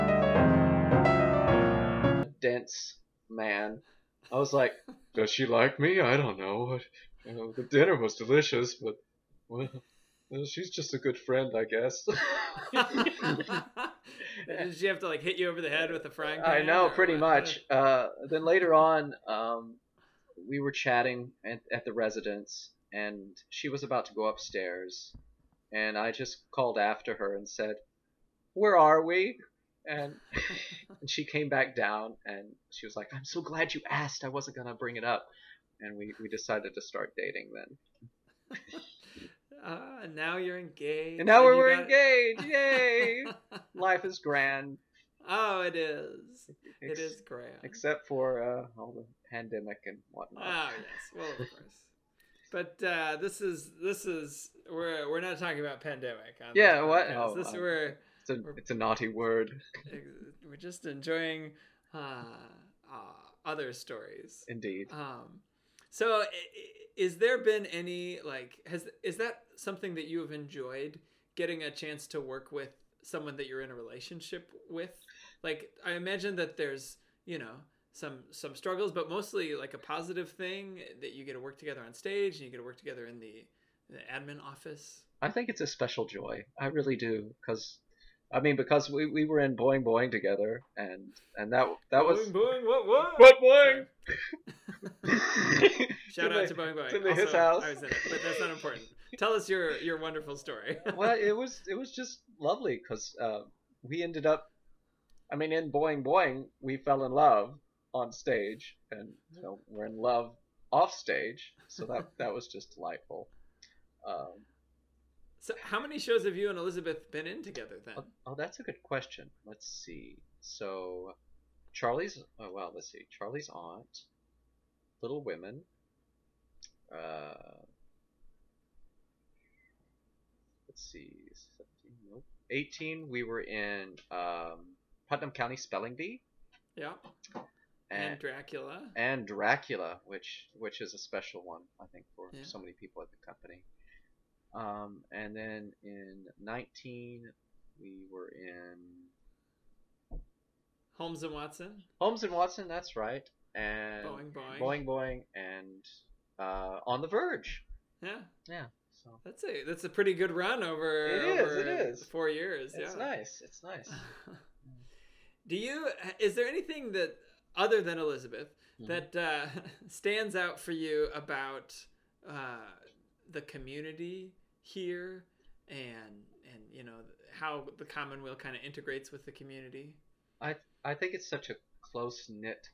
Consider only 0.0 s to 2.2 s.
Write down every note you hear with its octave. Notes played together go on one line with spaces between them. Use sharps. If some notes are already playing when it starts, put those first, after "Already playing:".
Already playing: D2 D3 G3 E5
D#5
C#5
F2 C3 D#3 G#3 C5
C#2 C#3 F#3 C5
E5
D#5
D5
C2 A#2 F3 A#3 C#5
C#3 F3 C#5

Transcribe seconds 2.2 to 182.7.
dense man, I was like, "Does she like me? I don't know. You know, the dinner was delicious, but well, she's just a good friend, I guess." Did she have to like hit you over the head with a frying pan? I know, pretty what? much. Uh, then later on, um, we were chatting at, at the residence, and she was about to go upstairs, and I just called after her and said, "Where are we?" and and she came back down and she was like, "I'm so glad you asked. I wasn't gonna bring it up." And we we decided to start dating then. Uh, now you're engaged. And now and we're engaged. Yay! Life is grand. Oh, it is. Ex- it is grand. Except for uh, all the pandemic and whatnot. Oh yes, well of course. But uh, this is this is we're we're not talking about pandemic. yeah, what? Oh, this uh, we're it's a, it's a naughty word. We're just enjoying uh, uh, other stories. Indeed. Um, so, is there been any like has is that something that you have enjoyed getting a chance to work with someone that you're in a relationship with? Like, I imagine that there's you know some some struggles, but mostly like a positive thing that you get to work together on stage and you get to work together in the, the admin office. I think it's a special joy. I really do because I mean, because we, we were in Boing Boing together, and and that that was Boing Boing what what what Boing. Shout out to Boing Boing. To also, his house. I was in it, but that's not important. Tell us your your wonderful story. well, it was it was just lovely because uh, we ended up. I mean, in Boing Boing, we fell in love on stage, and you know, we're in love off stage. So that that was just delightful. Um, so, how many shows have you and Elizabeth been in together then? Oh, oh that's a good question. Let's see. So, Charlie's. Oh well, let's see. Charlie's aunt, Little Women. Uh, let's see. 17, nope. 18. We were in um, Putnam County Spelling Bee. Yeah. And, and, Dracula. And Dracula, which which is a special one, I think, for yeah. so many people at the company. Um, and then in 19, we were in Holmes and Watson. Holmes and Watson, that's right. And Boing Boing. Boing Boing and uh, On the Verge. Yeah. Yeah. So that's a that's a pretty good run over. It over is. It is. Four years. It's yeah. nice. It's nice. Do you? Is there anything that other than Elizabeth mm-hmm. that uh, stands out for you about uh, the community here and and you know how the commonweal kind of integrates with the community? I i think it's such a close knit